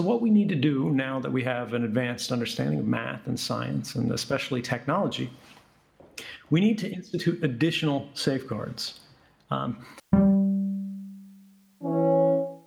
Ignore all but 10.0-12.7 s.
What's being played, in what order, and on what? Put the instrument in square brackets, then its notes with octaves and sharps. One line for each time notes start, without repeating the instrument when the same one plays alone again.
[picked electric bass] G3
[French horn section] E3 C#4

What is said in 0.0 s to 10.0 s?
what we need to do now that we have an advanced understanding of math and science, and especially technology, we need to institute additional safeguards. Um,